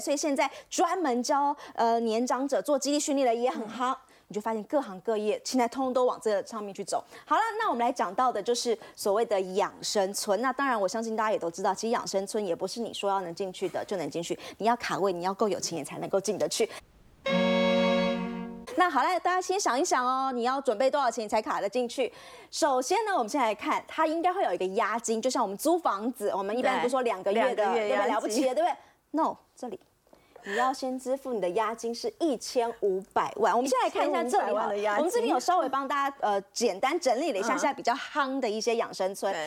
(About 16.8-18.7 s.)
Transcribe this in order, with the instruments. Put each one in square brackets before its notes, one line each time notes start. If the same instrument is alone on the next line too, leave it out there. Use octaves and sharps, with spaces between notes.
[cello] F#3 A#3 [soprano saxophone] C#5